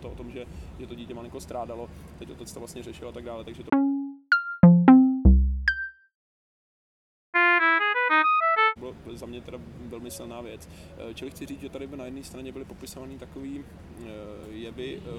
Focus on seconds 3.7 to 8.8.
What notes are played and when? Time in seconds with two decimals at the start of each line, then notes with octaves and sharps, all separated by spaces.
3.72 C#4
4.32 F6
4.63 F3
4.88 C4
5.25 C2
5.68 G6
7.35 F4
7.60 E4
7.80 G#4
7.95 B4
8.10 D#4
8.23 D#6
8.41 E5
8.57 A4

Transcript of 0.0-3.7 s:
to o tom, že, že to dítě malinko strádalo, teď otec to vlastně řešil a tak dále, takže to